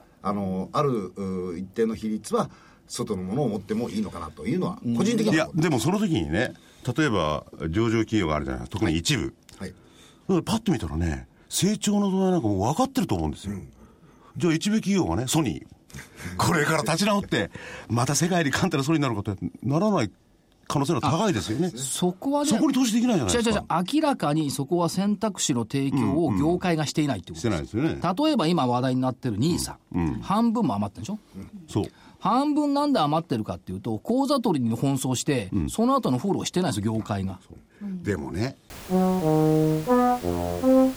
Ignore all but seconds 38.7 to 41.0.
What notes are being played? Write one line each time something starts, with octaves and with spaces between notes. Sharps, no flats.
F#3
D#3
B3
F2
C4